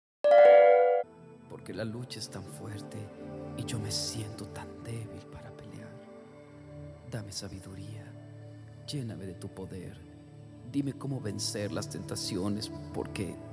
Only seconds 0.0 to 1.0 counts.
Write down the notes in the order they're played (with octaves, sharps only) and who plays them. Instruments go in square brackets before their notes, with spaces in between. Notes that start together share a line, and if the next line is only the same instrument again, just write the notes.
[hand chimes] D5
F5
F#5
B4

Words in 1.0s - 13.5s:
porque la lucha es tan fuerte y yo me siento tan débil para pelear. Dame sabiduría, lléname de tu poder. Dime cómo vencer las tentaciones porque